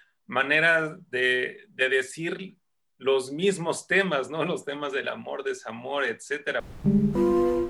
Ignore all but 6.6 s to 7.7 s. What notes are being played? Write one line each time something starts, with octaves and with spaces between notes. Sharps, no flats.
D3 G3 G#3
B3 F4 B4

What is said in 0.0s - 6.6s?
maneras de, de, decir los mismos temas, ¿no? Los temas del amor, desamor, etcétera.